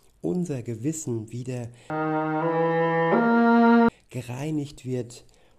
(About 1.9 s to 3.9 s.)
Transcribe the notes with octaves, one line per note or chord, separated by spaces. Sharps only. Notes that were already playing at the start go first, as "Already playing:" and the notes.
Already playing: D#3
E3
A#3